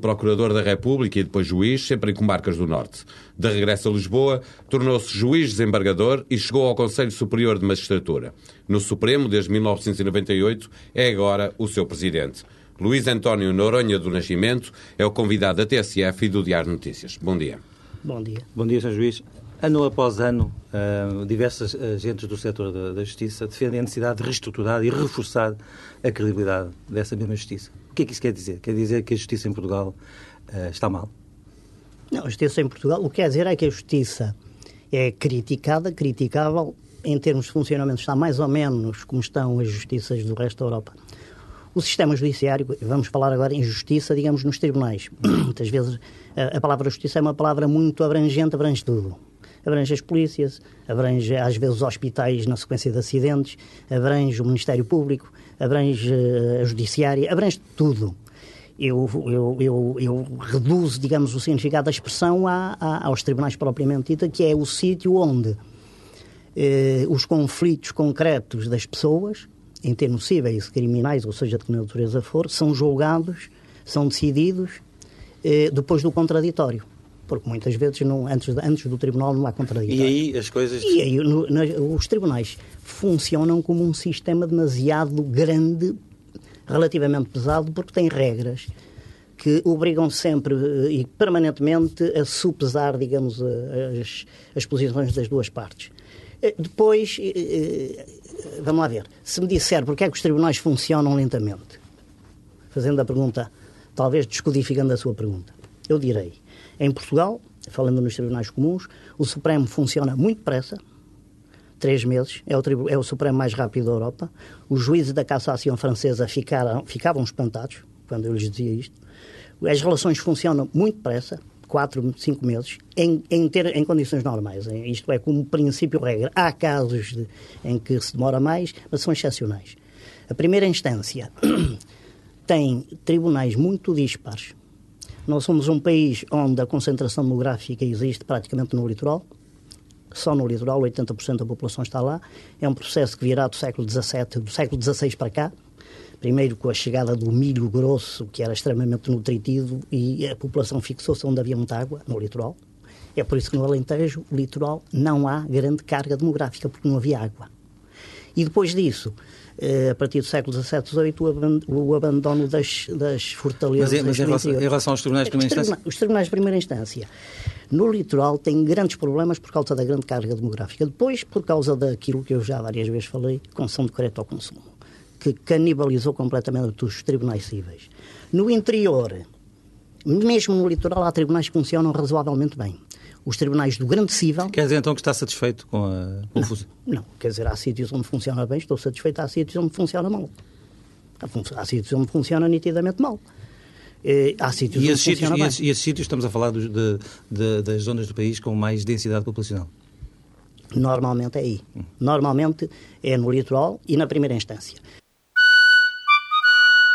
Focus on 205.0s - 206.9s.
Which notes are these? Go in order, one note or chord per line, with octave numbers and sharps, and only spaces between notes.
F#6
D6
D#6
F#6